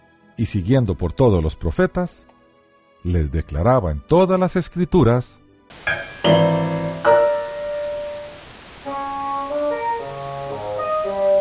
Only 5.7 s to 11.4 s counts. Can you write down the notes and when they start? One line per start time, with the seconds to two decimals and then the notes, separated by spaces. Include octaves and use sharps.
5.87 G6 G#6 D7
6.24 G#1 E3 D5 E5 F#7 G7
7.05 A#4 D5 E6 F#6
8.86 C#4
9.50 D4
9.70 A#4
9.99 C#3
10.50 G#2
10.78 D#5
11.05 G3